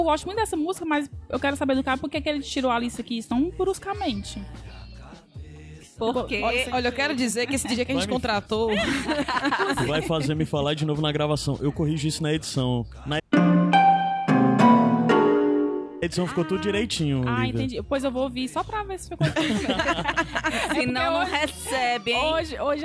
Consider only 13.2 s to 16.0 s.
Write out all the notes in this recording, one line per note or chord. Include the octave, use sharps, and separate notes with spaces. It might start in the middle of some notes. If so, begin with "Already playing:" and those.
F3 D4
G5
D#2 G#2 C3
E2 B2 A3 A#3 F#5 B5
D4 F#4 G#4 A#4